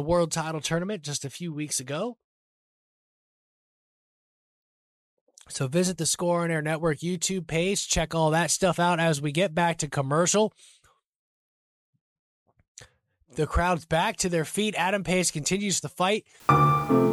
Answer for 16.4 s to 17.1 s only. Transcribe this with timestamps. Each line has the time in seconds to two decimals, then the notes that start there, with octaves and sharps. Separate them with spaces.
16.49 D2 D6
16.89 C3 F3 A3